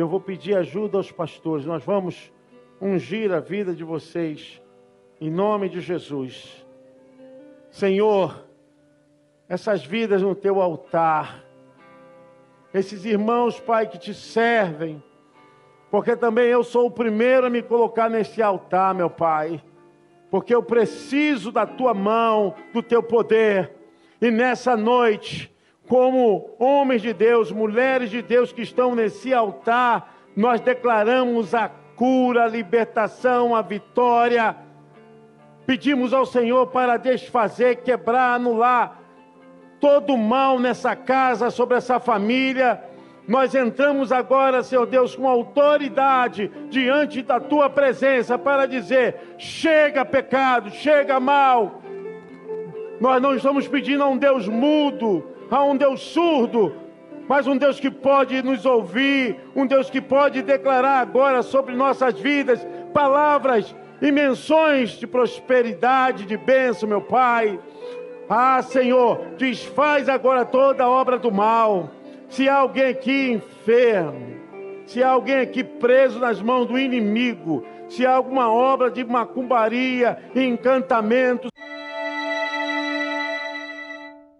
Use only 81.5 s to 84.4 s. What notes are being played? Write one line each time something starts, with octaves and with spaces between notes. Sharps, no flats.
D4 E5 B6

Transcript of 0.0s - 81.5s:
eu vou pedir ajuda aos pastores. Nós vamos ungir a vida de vocês em nome de Jesus. Senhor, essas vidas no teu altar, esses irmãos, Pai, que te servem, porque também eu sou o primeiro a me colocar nesse altar, meu Pai porque eu preciso da tua mão, do teu poder. E nessa noite, como homens de Deus, mulheres de Deus que estão nesse altar, nós declaramos a cura, a libertação, a vitória. Pedimos ao Senhor para desfazer, quebrar, anular todo o mal nessa casa, sobre essa família nós entramos agora, Senhor Deus, com autoridade diante da tua presença para dizer: chega pecado, chega mal. Nós não estamos pedindo a um Deus mudo, a um Deus surdo, mas um Deus que pode nos ouvir, um Deus que pode declarar agora sobre nossas vidas palavras e menções de prosperidade, de bênção, meu Pai. Ah, Senhor, desfaz agora toda a obra do mal se há alguém aqui enfermo, se há alguém aqui preso nas mãos do inimigo, se há alguma obra de macumbaria, encantamento,